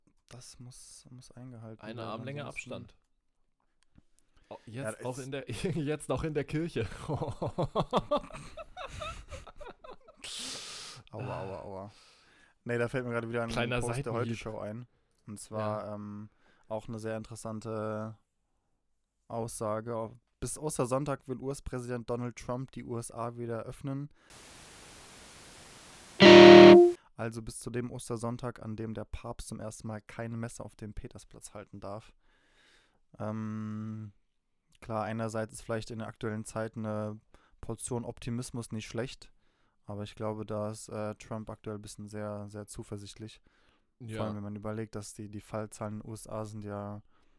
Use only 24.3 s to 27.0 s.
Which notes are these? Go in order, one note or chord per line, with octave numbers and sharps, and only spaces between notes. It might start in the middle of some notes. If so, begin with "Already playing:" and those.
G3 D#4 F4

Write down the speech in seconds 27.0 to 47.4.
Also bis zu dem Ostersonntag, an dem der Papst zum ersten Mal keine Messe auf dem Petersplatz halten darf. Ähm, klar, einerseits ist vielleicht in der aktuellen Zeit eine Portion Optimismus nicht schlecht. Aber ich glaube, da ist äh, Trump aktuell ein bisschen sehr, sehr zuversichtlich. Vor allem, wenn man überlegt, dass die, die Fallzahlen in den USA sind ja